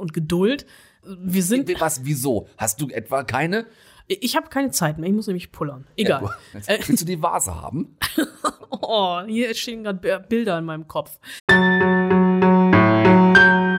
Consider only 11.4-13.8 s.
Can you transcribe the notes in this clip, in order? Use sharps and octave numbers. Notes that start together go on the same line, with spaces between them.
F#3 A6
F#3
F#3
F#3
A2
F#3
F#3 G6